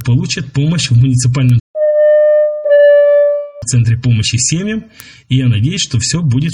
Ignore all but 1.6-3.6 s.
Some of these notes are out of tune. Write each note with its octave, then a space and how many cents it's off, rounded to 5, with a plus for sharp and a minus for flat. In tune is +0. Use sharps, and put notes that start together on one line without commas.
D5 +45
D5 -20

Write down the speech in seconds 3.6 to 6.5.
центре помощи семьям, и я надеюсь, что все будет